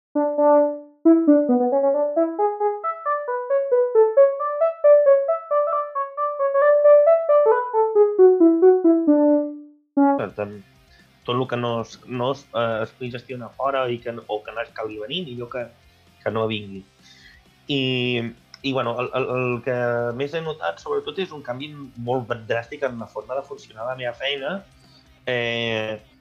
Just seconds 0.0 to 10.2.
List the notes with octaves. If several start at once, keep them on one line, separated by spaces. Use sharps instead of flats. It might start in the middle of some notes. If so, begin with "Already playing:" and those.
D4
D4
E4
D4
B3
B3
C#4
C#4
D4
E4
G#4
G#4
E5
D5
B4
C#5
B4
A4
C#5
D5
E5
D5
C#5
E5
D5
E5
D5
C#5
D5
C#5
C#5
D5
D5
E5
D5
A4
B4
A4
G#4
F#4
E4
F#4
E4
D4
C#4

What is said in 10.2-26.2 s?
Per tant, tot el que no es, no es, eh, es pugui gestionar fora i que, o que no es calgui venir, millor que, que no vingui. I, i bueno, el, el, el que més he notat, sobretot, és un canvi molt dràstic en la forma de funcionar la meva feina. Eh,